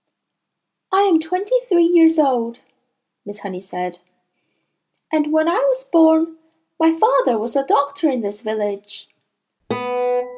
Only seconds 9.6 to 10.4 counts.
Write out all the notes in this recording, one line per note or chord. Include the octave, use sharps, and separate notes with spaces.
B3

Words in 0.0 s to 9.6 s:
I am twenty three years old, Miss Honey said. And when I was born, my father was a doctor in this village.